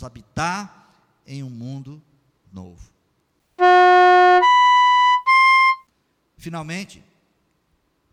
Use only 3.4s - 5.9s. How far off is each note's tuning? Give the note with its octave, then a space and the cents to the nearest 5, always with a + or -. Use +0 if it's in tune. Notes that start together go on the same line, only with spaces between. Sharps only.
F#4 -40
B5 +5
C6 +15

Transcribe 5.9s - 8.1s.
Finalmente,